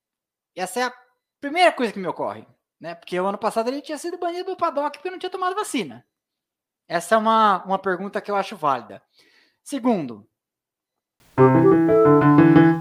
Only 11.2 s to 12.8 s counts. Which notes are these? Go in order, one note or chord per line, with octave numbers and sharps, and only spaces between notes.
C3 G4
E3
G4
E3
E4 A4
D3
D3
E3
E3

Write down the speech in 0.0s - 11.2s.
Essa é a primeira coisa que me ocorre. Né? Porque o ano passado ele tinha sido banido do paddock porque não tinha tomado vacina. Essa é uma, uma pergunta que eu acho válida. Segundo,